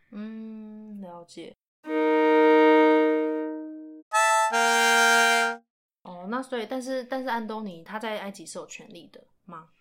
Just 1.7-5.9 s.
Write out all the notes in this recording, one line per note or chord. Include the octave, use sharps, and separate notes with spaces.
D#4 A#4
E5 A5
A#3 F5 G5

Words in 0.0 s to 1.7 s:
嗯，了解。